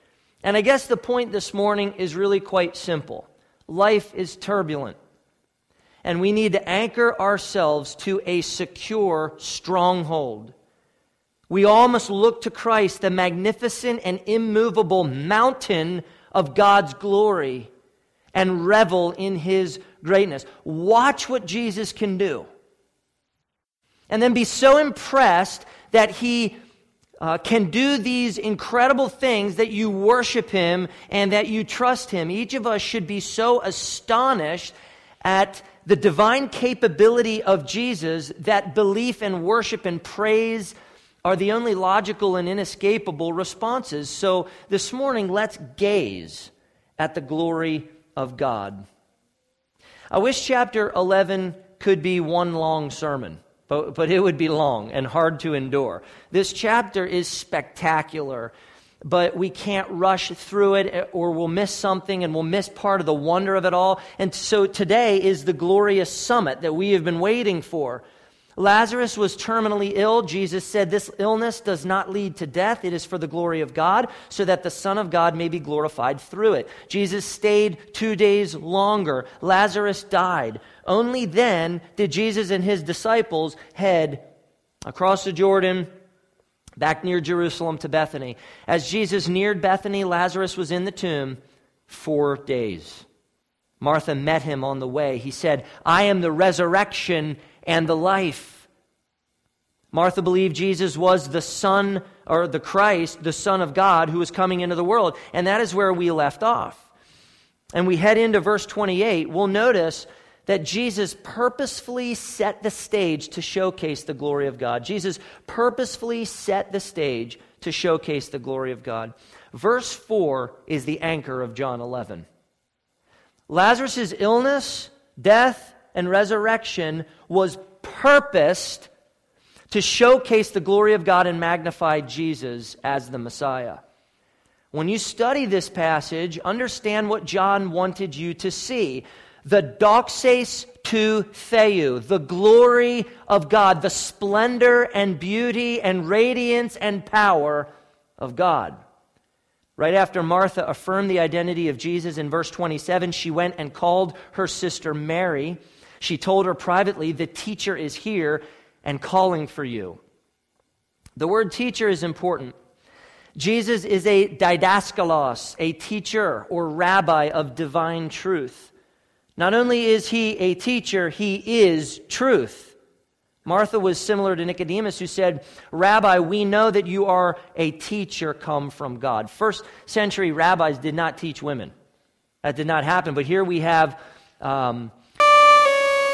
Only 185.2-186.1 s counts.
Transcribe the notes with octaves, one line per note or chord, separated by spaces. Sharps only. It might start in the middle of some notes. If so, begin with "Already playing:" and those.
Already playing: D5
C#5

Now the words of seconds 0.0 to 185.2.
And I guess the point this morning is really quite simple life is turbulent. And we need to anchor ourselves to a secure stronghold. We all must look to Christ, the magnificent and immovable mountain of God's glory, and revel in his greatness. Watch what Jesus can do. And then be so impressed that he uh, can do these incredible things that you worship Him and that you trust Him. Each of us should be so astonished at the divine capability of Jesus that belief and worship and praise are the only logical and inescapable responses. So this morning, let's gaze at the glory of God. I wish chapter 11 could be one long sermon but, but it would be long and hard to endure. This chapter is spectacular, but we can't rush through it or we'll miss something and we'll miss part of the wonder of it all. And so today is the glorious summit that we have been waiting for. Lazarus was terminally ill. Jesus said, This illness does not lead to death. It is for the glory of God, so that the Son of God may be glorified through it. Jesus stayed two days longer. Lazarus died. Only then did Jesus and his disciples head across the Jordan, back near Jerusalem to Bethany. As Jesus neared Bethany, Lazarus was in the tomb four days. Martha met him on the way. He said, I am the resurrection and the life. Martha believed Jesus was the Son, or the Christ, the Son of God, who was coming into the world. And that is where we left off. And we head into verse 28. We'll notice that Jesus purposefully set the stage to showcase the glory of God. Jesus purposefully set the stage to showcase the glory of God. Verse 4 is the anchor of John 11. Lazarus' illness, death, and resurrection was purposed to showcase the glory of God and magnify Jesus as the Messiah. When you study this passage, understand what John wanted you to see. The doxa tou Theou, the glory of God, the splendor and beauty and radiance and power of God. Right after Martha affirmed the identity of Jesus in verse 27, she went and called her sister Mary she told her privately, The teacher is here and calling for you. The word teacher is important. Jesus is a didaskalos, a teacher or rabbi of divine truth. Not only is he a teacher, he is truth. Martha was similar to Nicodemus, who said, Rabbi, we know that you are a teacher come from God. First century rabbis did not teach women. That did not happen. But here we have um,